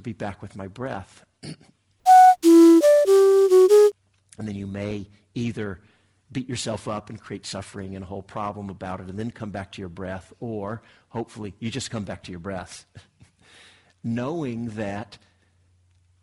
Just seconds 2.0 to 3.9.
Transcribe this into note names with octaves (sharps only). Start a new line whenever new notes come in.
F#5
E4
D5
G4
F#4
G#4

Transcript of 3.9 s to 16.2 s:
then you may either beat yourself up and create suffering and a whole problem about it and then come back to your breath, or hopefully you just come back to your breath. Knowing that